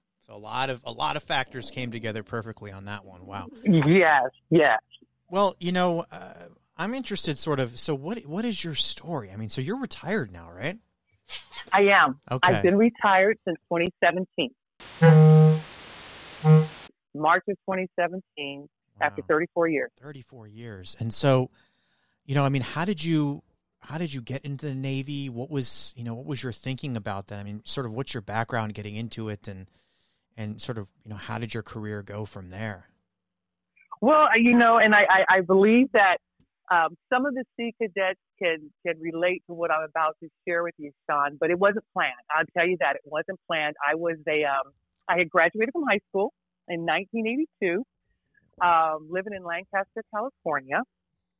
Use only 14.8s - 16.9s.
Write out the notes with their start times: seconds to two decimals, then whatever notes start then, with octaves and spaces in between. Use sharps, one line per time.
15.02 E3
15.07 D#3
16.45 D#3